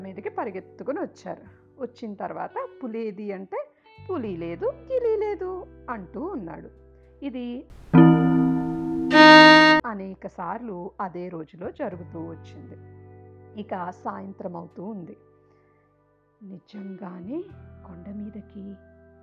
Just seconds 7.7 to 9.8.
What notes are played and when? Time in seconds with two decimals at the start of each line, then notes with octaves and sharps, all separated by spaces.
7.94 E3 C4 E4
9.13 D#4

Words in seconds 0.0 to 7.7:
మీదకి పరిగెత్తుకుని వచ్చారు. వచ్చిన తర్వాత పులేది అంటే పులి లేదు కిలి లేదు అంటూ ఉన్నాడు. ఇది